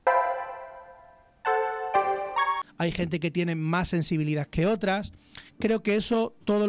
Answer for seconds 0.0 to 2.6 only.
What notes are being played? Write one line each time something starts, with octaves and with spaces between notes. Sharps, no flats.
C5 E5 F5 G5 A5 B5
A4 C5 F#5 A5
G4 C5 D5 G5
A#5 C#6 G#6